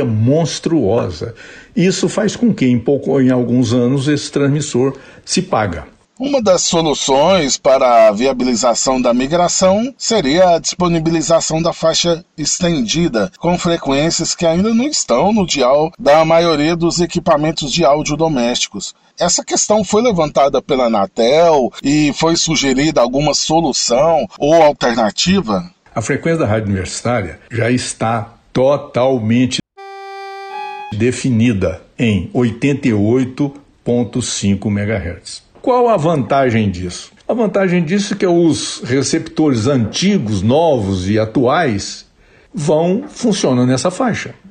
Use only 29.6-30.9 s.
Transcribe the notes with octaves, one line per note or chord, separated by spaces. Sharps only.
G4
G#5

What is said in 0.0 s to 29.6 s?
monstruosa. Isso faz com que em pouco em alguns anos esse transmissor se paga. Uma das soluções para a viabilização da migração seria a disponibilização da faixa estendida, com frequências que ainda não estão no dial da maioria dos equipamentos de áudio domésticos. Essa questão foi levantada pela Anatel e foi sugerida alguma solução ou alternativa? A frequência da rádio universitária já está totalmente